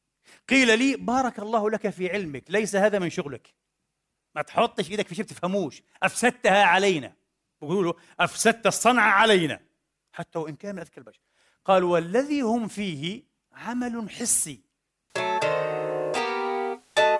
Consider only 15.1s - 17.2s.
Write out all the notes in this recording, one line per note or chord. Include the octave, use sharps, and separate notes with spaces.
F#3 A3
D3 D#3 F#4 C5
A#3 B3 G4 A#4
A3 F#4 D#5 A5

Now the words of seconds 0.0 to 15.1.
قيل لي بارك الله لك في علمك ليس هذا من شغلك. ما تحطش إيدك في شيء بتفهموش. أفسدتها علينا. بيقولوا له أفسدت الصنعه علينا. حتى وإن كان من اذكى البشر قال والذي هم فيه عمل حسي.